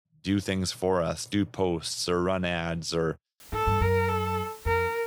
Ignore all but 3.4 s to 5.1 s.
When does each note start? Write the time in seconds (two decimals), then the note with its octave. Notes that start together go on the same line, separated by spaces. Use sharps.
3.52 G#2 A4
3.67 G2
3.81 F#2 A#4
4.09 A4
4.65 F2 A#4